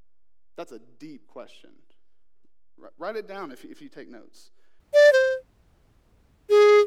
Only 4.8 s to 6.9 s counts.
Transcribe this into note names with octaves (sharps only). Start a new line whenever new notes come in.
D5
C5
G#4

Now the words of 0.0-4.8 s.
That's a deep question. Write it down if, if you take notes.